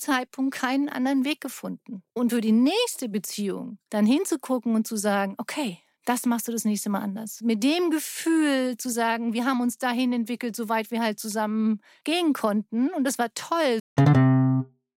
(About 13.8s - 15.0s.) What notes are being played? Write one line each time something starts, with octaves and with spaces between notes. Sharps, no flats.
C#3
D3
C3